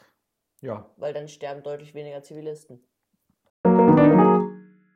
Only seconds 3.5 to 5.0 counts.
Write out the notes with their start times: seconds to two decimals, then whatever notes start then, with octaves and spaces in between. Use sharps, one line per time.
3.65 F#3 A#3
3.79 A#3
3.87 D#3 B3
3.97 D4
4.03 D#4
4.11 F#3 A#3
4.18 G#4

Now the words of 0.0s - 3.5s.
Ja. Weil dann sterben deutlich weniger Zivilisten.